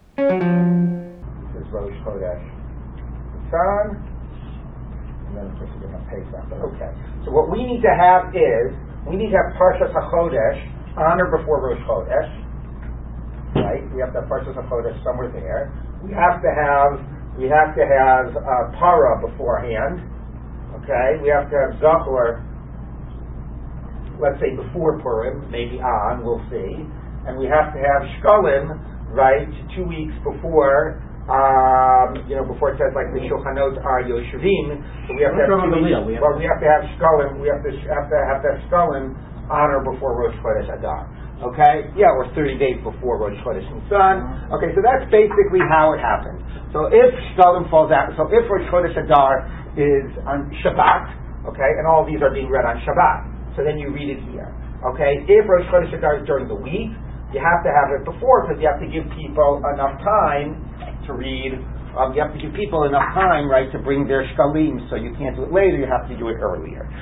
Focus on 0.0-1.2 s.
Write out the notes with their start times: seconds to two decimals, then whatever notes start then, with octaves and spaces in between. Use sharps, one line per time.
0.18 C#4
0.29 F#3
0.41 F3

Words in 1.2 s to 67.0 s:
this is Rosh Chodesh Nisan, and then of course you get my Pesach, but okay. So what we need to have is, we need to have Parshas HaChodesh on or before Rosh Chodesh, right? We have to have HaChodesh somewhere there. We have to have, we have to have uh, Para beforehand, Okay, we have to have Zachor, let's say before Purim, maybe on, we'll see. And we have to have Shkolim, right, two weeks before, um, you know, before it says like the Shulchanot are Yoshevim. So we have to have two weeks, we well, we have to have Shkolim, we have to have to have to have Shkolim on or before Rosh Chodesh Adar. Okay? Yeah, or 30 days before Rosh Chodesh Nisan. Okay, so that's basically how it happens. So if Shkolim falls out, so if Rosh Chodesh Adar is on Shabbat, okay, and all these are being read on Shabbat. So then you read it here. Okay, if Rosh Chodesh Adar is during the week, you have to have it before because you have to give people enough time to read um, you have to give people enough time, right, to bring their shkalim, so you can't do it later, you have to do it earlier.